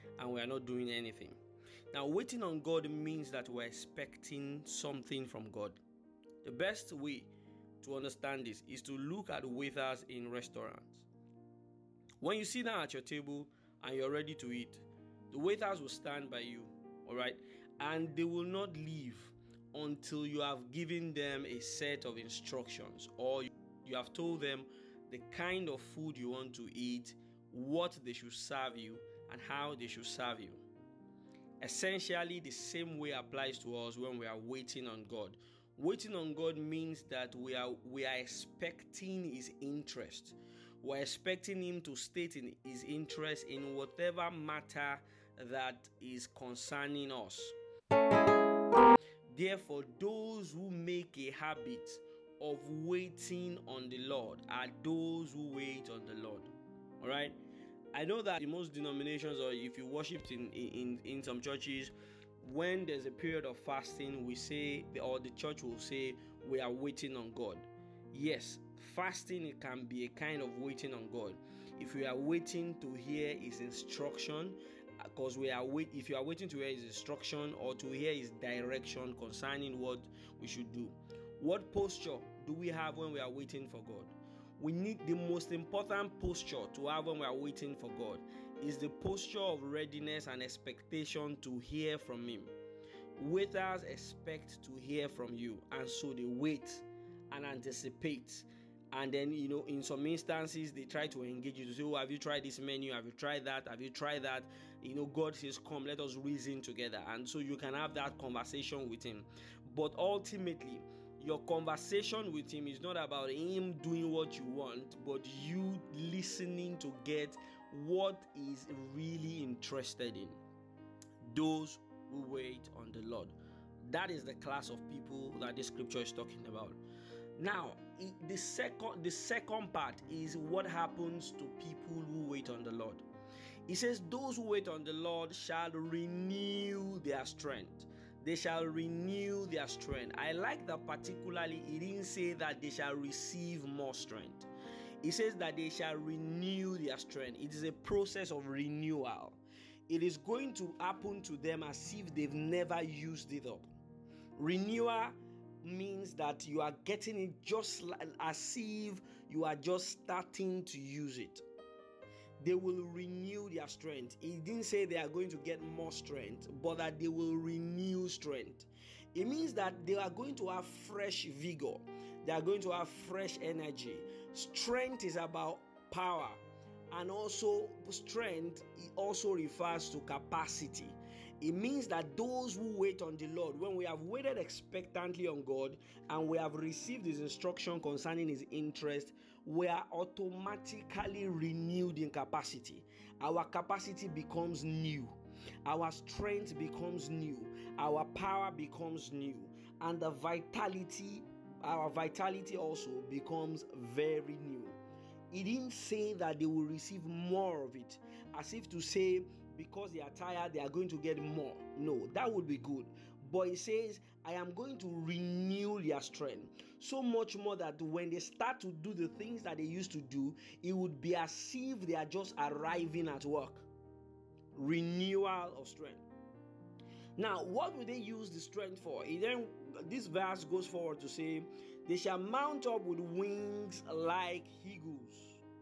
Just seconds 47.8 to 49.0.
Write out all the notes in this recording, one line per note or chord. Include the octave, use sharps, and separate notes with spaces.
A3 C#4
G#3 E4 G#4
G#4
B3 G4 A#4